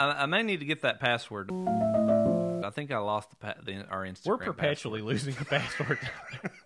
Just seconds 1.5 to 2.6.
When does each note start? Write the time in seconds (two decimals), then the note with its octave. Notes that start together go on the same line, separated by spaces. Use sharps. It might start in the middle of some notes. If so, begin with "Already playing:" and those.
Already playing: F#3
1.66 A2 F5
1.81 E5
1.94 A2 D#5
2.08 D5 E5
2.26 F3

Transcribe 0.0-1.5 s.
I, I may need to get that password.